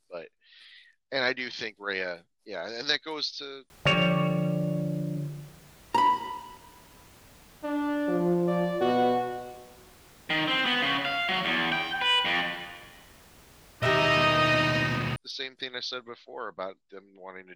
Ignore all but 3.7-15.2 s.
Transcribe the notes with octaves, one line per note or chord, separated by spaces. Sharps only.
D3 F3 G3 C#5
A#5 B5
D4
F3
D5
B2 F#4
D#3
C4
B3
C#3
F5
F#3
E2
G5
B4
F2
D#2 B2 D#4 G4 A#4 D#5 E5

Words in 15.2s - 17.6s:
the same thing I said before about them wanting to